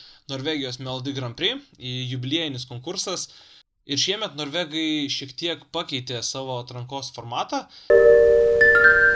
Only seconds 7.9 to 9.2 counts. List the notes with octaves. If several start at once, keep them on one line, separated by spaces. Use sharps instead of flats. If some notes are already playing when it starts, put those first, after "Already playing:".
Already playing: G4 A#4 D5 A6
A6
F6
G6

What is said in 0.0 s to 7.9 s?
Norvegijos Melody Grand Prix, jubiliejinis konkursas. Ir šiemet norvegai šiek tiek pakeitė savo atrankos formatą.